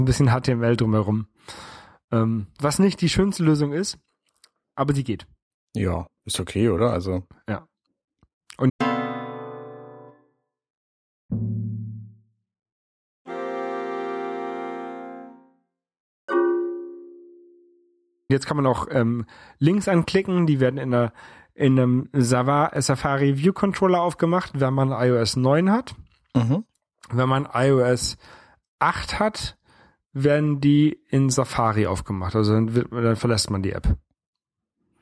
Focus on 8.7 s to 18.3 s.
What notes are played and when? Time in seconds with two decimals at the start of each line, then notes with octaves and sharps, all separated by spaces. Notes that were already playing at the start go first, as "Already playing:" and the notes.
8.80 B2 D3 B3 C4 A4 F5
11.32 A2 F#3 A#3
13.27 F3 A#3 C4 G4
16.28 C#4 F4 G4 G#4 C5 C#5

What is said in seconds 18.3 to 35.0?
jetzt kann man auch ähm, Links anklicken, die werden in der in einem Safari View Controller aufgemacht, wenn man iOS 9 hat. mhm. Wenn man iOS 8 hat, werden die in Safari aufgemacht. Also dann, wird, dann verlässt man die App.